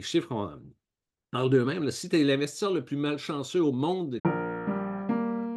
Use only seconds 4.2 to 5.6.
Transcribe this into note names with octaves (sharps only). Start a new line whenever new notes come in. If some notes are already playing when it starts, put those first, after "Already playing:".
A#1 A#4
G3
A#3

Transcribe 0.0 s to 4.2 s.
chiffres ont, parlent d'eux-mêmes. Si tu es l'investisseur le plus malchanceux au monde